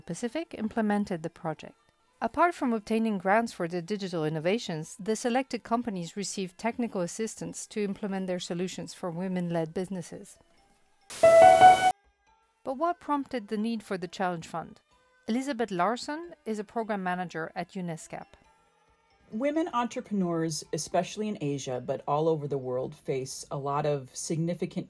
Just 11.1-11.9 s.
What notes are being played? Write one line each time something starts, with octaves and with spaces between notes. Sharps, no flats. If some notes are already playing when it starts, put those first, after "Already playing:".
E5
F#5
F#5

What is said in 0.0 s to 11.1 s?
Pacific, implemented the project. Apart from obtaining grants for the digital innovations, the selected companies received technical assistance to implement their solutions for women led businesses.